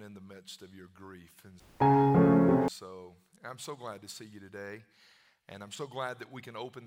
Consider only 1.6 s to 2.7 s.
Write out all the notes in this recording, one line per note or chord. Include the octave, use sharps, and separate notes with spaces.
C#3 G#5 A#5
F3 A3 C#4
C3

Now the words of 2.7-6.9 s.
so I'm so glad to see you today. And I'm so glad that we can open